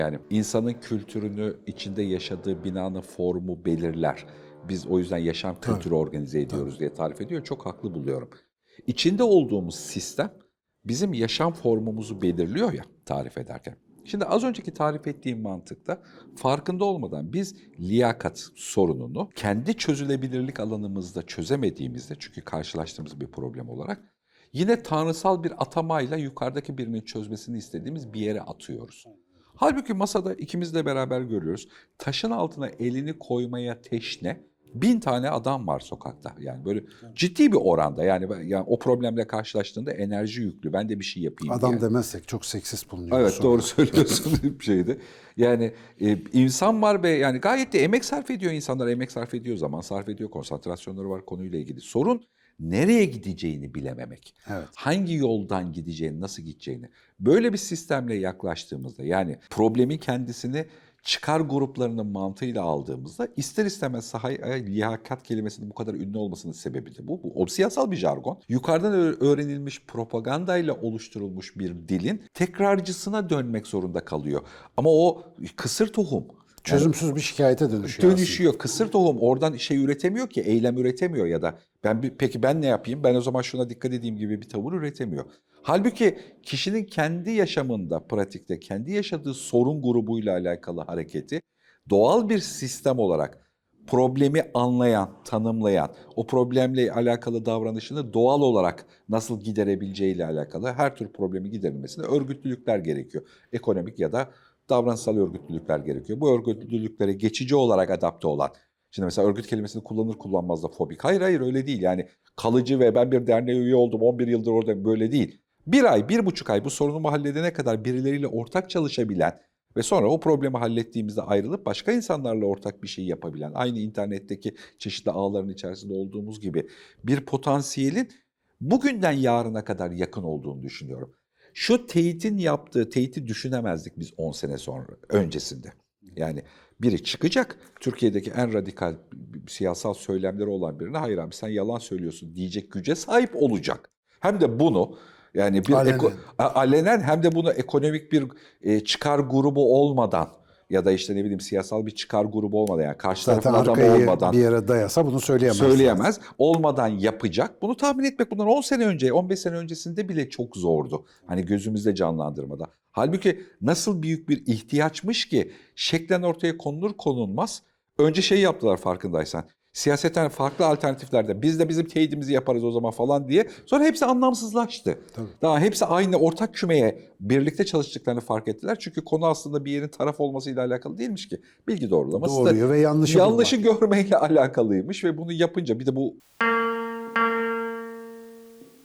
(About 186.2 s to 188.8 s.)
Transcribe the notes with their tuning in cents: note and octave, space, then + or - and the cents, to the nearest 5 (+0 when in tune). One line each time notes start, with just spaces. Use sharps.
A#3 -30
A#3 -35